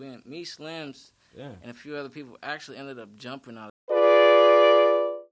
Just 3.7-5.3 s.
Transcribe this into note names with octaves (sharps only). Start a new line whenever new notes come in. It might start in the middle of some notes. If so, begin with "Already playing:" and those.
F4 G#4 B4 D5